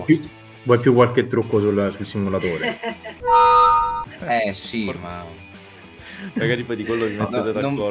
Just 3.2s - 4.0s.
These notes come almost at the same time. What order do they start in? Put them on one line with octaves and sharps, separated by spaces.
B4 A#5 E6 D#6